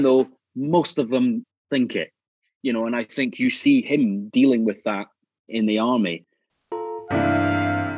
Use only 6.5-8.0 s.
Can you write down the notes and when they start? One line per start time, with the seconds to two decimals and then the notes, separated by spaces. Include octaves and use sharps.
6.72 F4 A4 A#5
7.11 G2 C3 E3 A3 A#3 D4 E4 F5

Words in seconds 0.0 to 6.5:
though most of them think it, you know. And I think you see him dealing with that in the army.